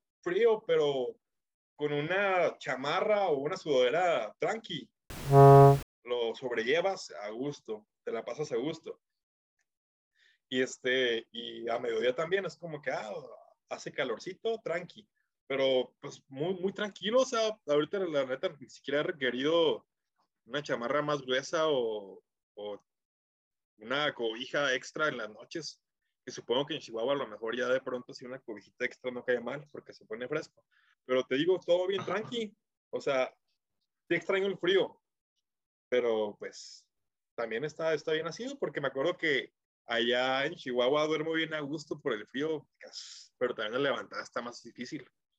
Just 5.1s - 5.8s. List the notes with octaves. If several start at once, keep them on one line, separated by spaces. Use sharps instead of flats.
C#3